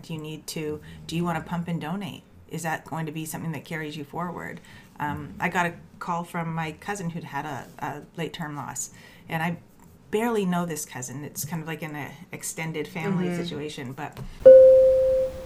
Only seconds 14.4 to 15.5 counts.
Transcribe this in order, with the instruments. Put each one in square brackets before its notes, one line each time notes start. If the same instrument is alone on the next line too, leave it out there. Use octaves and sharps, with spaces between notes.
[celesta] C5